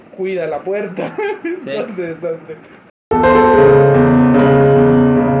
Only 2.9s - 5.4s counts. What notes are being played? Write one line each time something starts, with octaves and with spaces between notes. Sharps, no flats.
E2 A4
C5
A4
C#3 G#3
E2
C#3 G#3
E2
C#3 G#3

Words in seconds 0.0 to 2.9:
cuida la puerta. Entonces, entonces,